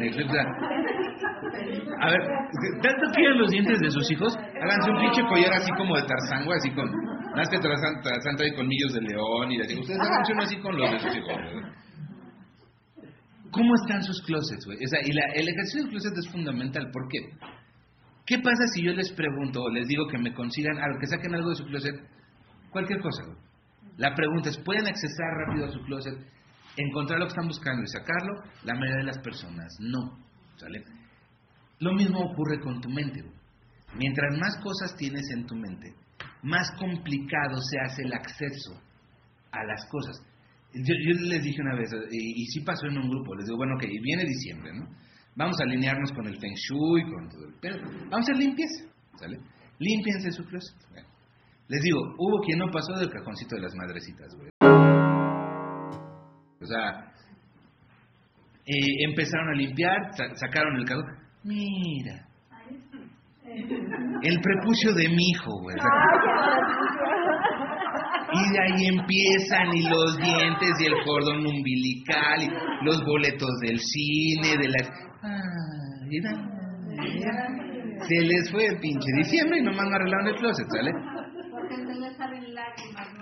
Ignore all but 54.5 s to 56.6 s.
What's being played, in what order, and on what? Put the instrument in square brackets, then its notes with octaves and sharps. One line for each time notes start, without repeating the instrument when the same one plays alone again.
[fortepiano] F#2 D#3 D#4 G#4 C#5 F6